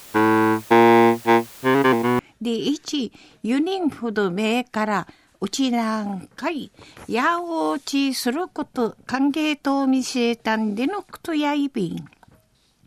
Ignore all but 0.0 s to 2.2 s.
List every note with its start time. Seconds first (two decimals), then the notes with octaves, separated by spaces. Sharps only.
0.15 A2
0.70 A#2
1.27 A#2
1.64 C3
1.74 C#3
1.84 C3
1.93 A#2
2.03 B2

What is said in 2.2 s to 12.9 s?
で一、ユニンほど目から、うちなんかい、やおちすること、歓迎と見せたんでのことやいびん。